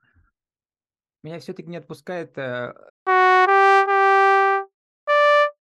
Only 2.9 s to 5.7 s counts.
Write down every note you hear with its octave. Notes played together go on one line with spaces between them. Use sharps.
F#4
G4
G4
D5